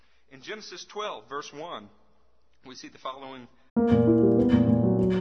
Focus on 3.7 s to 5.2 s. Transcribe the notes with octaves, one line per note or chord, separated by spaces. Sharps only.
A#3
A#2
E4
G3
B3
A#2
A#2
F#3
F#3